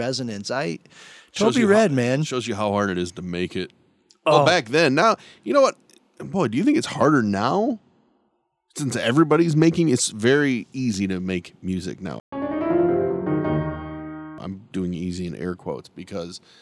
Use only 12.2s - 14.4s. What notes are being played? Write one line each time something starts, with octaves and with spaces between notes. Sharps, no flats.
C#4
D4
D#4
E4
E2 F3 F4
C3 C4
C#3 F#3
D#3 D#4
D#2 D#3 D#4